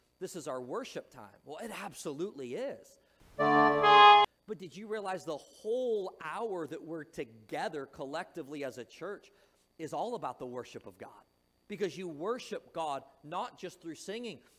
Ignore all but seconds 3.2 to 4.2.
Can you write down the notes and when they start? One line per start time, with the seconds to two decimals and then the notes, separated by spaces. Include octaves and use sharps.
3.39 D3 A3 D5
3.83 G#4 C6